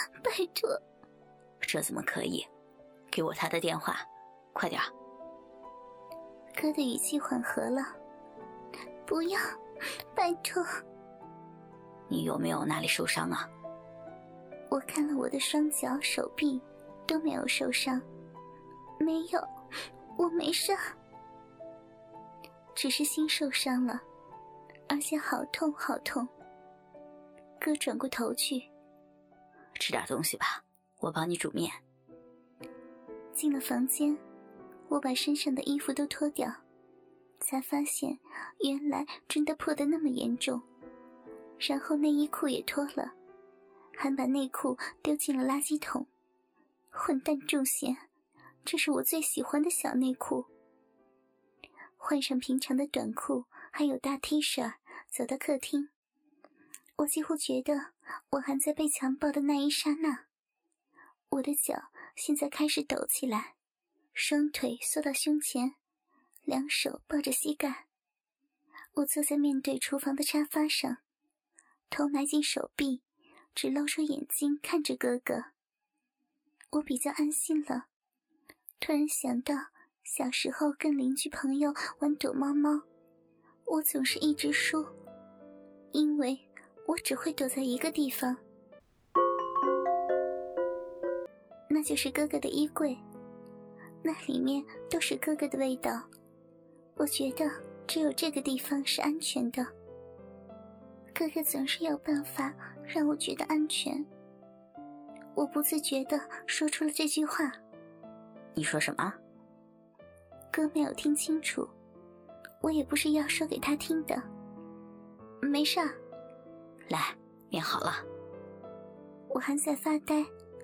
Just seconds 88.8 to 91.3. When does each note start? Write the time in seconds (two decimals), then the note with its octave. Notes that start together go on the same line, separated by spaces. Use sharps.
89.15 F4 G#4 C5 C#6
89.39 C6
89.55 C#6
89.62 C#4 F#4 C5 C6
89.86 F5
90.09 F#4 C5 D#5
90.57 F4 C5
91.03 F4 C5 C#5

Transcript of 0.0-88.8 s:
拜托。这怎么可以？给我他的电话，快点。哥的语气缓和了，不要，拜托。你有没有哪里受伤啊？我看了我的双脚、手臂，都没有受伤，没有，我没事，只是心受伤了，而且好痛，好痛。哥转过头去，吃点东西吧，我帮你煮面。进了房间，我把身上的衣服都脱掉，才发现原来真的破得那么严重。然后内衣裤也脱了，还把内裤丢进了垃圾桶。混蛋仲贤，这是我最喜欢的小内裤。换上平常的短裤，还有大 T 恤，走到客厅。我几乎觉得，我还在被强暴的那一刹那，我的脚现在开始抖起来，双腿缩到胸前，两手抱着膝盖。我坐在面对厨房的沙发上，头埋进手臂，只露出眼睛看着哥哥。我比较安心了，突然想到小时候跟邻居朋友玩躲猫猫，我总是一直输，因为我只会躲在一个地方，